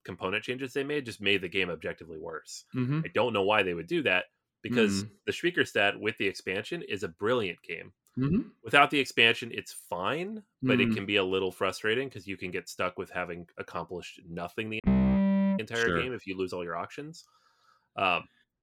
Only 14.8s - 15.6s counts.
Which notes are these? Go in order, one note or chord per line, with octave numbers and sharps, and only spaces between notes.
C2 G3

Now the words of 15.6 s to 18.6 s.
entire Sure. game if you lose all your auctions. Um,